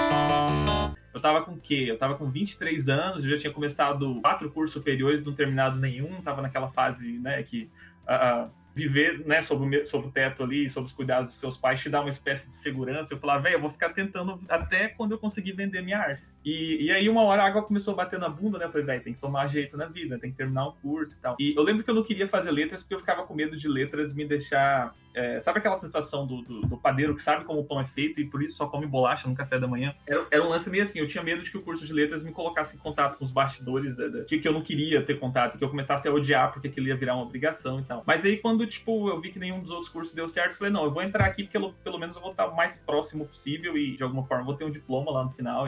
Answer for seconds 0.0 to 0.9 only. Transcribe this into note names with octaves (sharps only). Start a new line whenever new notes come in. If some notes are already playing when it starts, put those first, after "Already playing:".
Already playing: D4 E4
D3
D3
D2
G#3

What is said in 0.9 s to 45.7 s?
eu tava com o quê? Eu tava com 23 anos, eu já tinha começado quatro cursos superiores, não terminado nenhum, tava naquela fase, né, que uh, viver, né, sob o, sob o teto ali, sob os cuidados dos seus pais, te dá uma espécie de segurança. Eu falava, velho, eu vou ficar tentando até quando eu conseguir vender minha arte. E, e aí, uma hora a água começou a bater na bunda, né? Eu falei, velho, tem que tomar jeito na vida, tem que terminar um curso e tal. E eu lembro que eu não queria fazer letras porque eu ficava com medo de letras me deixar. É, sabe aquela sensação do, do, do, padeiro que sabe como o pão é feito e por isso só come bolacha no café da manhã? Era, era um lance meio assim, eu tinha medo de que o curso de letras me colocasse em contato com os bastidores da, da, que, que eu não queria ter contato, que eu começasse a odiar porque aquilo ia virar uma obrigação e tal. Mas aí, quando, tipo, eu vi que nenhum dos outros cursos deu certo, eu falei, não, eu vou entrar aqui porque eu, pelo menos eu vou estar o mais próximo possível e de alguma forma vou ter um diploma lá no final.